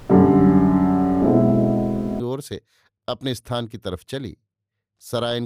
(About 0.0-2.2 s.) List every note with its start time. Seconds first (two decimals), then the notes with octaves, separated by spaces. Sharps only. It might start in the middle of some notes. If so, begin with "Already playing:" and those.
0.09 F#2 D3 G3
1.21 B2 G#3 C4 E4 A4